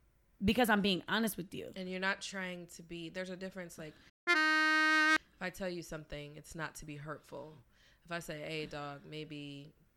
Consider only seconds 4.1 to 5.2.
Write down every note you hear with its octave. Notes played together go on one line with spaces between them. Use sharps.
F4
D#4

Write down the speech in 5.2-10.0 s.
if I tell you something, it's not to be hurtful. If I say, "Hey, dog, maybe,